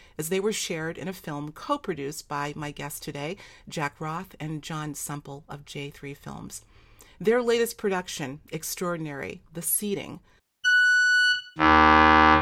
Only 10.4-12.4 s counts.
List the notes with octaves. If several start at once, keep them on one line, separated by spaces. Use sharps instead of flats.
F#6
D#2